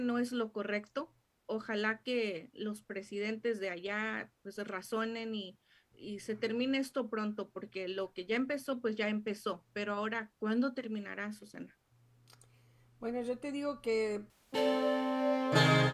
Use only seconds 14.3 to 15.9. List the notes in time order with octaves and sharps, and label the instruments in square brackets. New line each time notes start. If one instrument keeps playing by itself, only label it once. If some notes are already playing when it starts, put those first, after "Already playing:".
[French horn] C4 [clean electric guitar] A4 [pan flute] D5
[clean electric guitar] C2 C3 [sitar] D#3 G#3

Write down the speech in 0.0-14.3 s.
no es lo correcto. Ojalá que los presidentes de allá pues razonen y, y se termine esto pronto, porque lo que ya empezó, pues ya empezó. Pero ahora, ¿cuándo terminará, Susana? Bueno, yo te digo que eh,